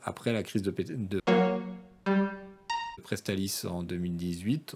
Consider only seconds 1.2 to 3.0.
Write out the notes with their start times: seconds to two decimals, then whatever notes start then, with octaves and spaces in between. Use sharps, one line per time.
1.27 F#3 A#3 F#4 C#5
2.06 G3
2.70 A#5